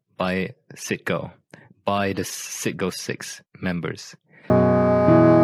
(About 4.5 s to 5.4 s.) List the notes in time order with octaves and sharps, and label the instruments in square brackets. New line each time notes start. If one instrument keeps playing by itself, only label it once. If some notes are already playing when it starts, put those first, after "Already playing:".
Already playing: [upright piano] F#2 B2 [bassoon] G#3
[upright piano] B2 E3